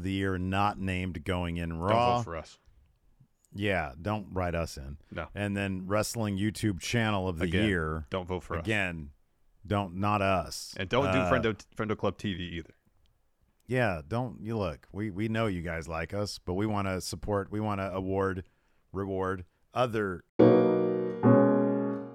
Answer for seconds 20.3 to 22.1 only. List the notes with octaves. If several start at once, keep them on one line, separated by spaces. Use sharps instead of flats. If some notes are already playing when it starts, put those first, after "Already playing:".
B2 F#3 A#3 B3 D#4
B2 G#3 C#4